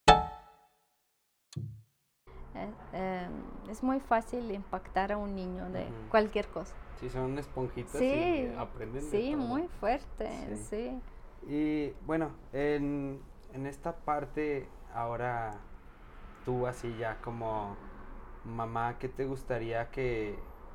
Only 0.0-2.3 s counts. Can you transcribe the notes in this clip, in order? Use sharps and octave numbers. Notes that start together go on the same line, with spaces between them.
A4 D#5 F#5 G#5 A5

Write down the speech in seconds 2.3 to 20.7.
eh, em, es muy fácil impactar a un niño de cualquier cosa. Sí, son esponjitas y aprenden. Sí, muy fuerte, sí. Y bueno, en, esta parte, ahora tú así ya como mamá, ¿qué te gustaría que,